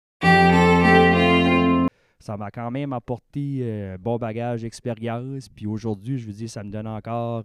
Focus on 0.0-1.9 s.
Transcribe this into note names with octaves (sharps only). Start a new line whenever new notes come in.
F2 G4
C4 A4
A3 G4
C4 F4
C4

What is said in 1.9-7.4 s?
ça m'a quand même apporté un euh, bon bagage d'expérience. Puis aujourd'hui, je veux dire, ça me donne encore.